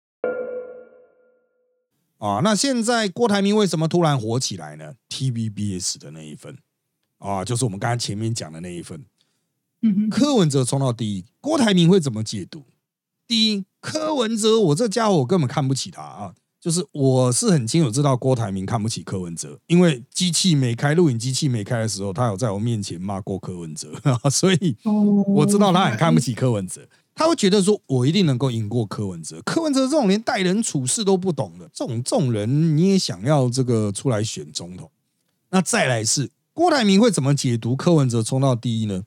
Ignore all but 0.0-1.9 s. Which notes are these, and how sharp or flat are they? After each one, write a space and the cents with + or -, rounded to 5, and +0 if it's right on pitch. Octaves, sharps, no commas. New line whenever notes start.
B4 +20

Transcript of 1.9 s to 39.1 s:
啊。那现在郭台铭为什么突然火起来呢？TVBS 的那一份 啊，就是我们刚才前面讲的那一份。嗯柯文哲冲到第一，郭台铭会怎么解读？第一。柯文哲，我这家伙我根本看不起他啊！就是我是很清楚知道郭台铭看不起柯文哲，因为机器没开，录影机器没开的时候，他有在我面前骂过柯文哲，所以我知道他很看不起柯文哲。他会觉得说我一定能够赢过柯文哲。柯文哲这种连待人处事都不懂的这种这种人，你也想要这个出来选总统？那再来是郭台铭会怎么解读柯文哲冲到第一呢？